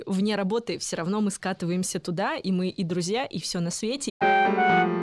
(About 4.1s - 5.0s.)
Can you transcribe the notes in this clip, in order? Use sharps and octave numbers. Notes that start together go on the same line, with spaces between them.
F#3 G#3 G5
G3 A3
F#5
F3 G3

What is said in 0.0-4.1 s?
вне работы, все равно мы скатываемся туда, и мы и друзья, и все на свете,